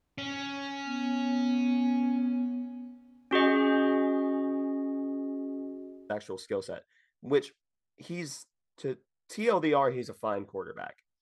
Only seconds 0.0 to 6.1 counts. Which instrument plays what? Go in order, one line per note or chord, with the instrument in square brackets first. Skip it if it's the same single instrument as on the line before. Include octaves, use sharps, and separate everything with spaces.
[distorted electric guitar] C#4
[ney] B3
[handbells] C#4 F#4 G#4 D#5